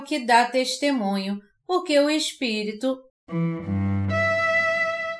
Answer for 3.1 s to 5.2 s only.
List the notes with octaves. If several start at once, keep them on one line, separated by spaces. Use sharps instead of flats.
E3
G2
E5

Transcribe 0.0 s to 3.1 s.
que dá testemunho, porque o Espírito